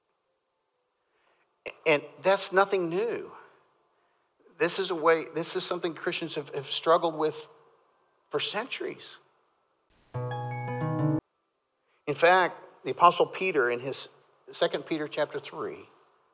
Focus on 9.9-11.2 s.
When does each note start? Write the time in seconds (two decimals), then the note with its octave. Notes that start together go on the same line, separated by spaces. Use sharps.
10.14 B2
10.31 G#5
10.51 C#7
10.67 B3
10.80 D#3
10.99 D3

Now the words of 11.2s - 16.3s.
In fact, the Apostle Peter in his 2 Peter chapter 3,